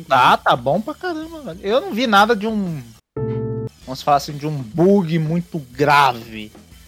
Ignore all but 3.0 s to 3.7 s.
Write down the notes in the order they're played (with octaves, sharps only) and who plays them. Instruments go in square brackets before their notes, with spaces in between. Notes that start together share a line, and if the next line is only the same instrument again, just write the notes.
[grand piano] C2 A#2 A3 A4